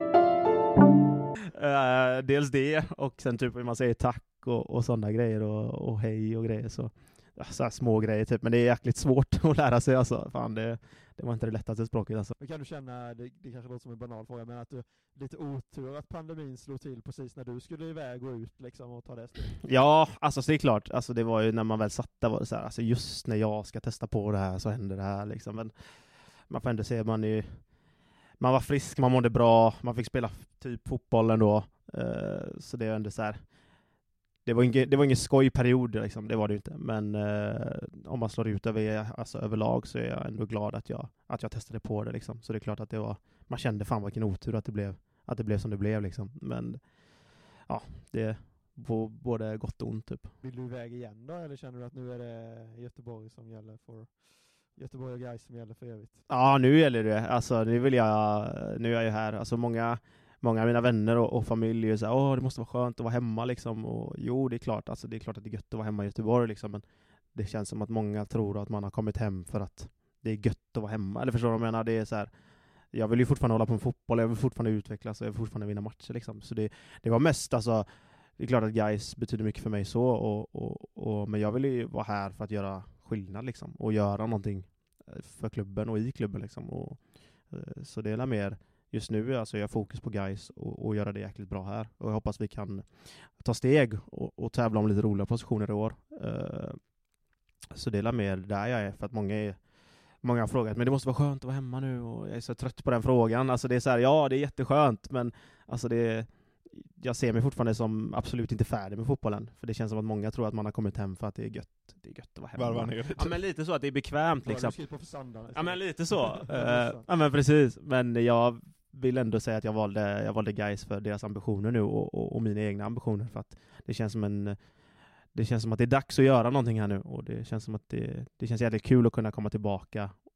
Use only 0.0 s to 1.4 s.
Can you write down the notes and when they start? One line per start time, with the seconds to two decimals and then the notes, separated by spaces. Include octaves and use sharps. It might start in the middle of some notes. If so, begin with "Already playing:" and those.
Already playing: E4 D5 E5
0.14 F4 F5
0.45 A4 A5
0.77 C#3 G3 D4